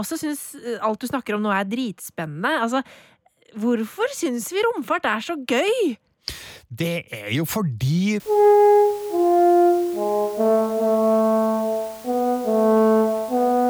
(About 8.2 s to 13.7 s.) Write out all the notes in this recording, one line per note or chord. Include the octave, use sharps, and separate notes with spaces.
G#4
F4
G#3
A3
A3
B3
A3
B3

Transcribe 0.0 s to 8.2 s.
også syns eh, alt du snakker om nå er dritspennende. Altså, hvorfor syns vi romfart er så gøy? Det er jo fordi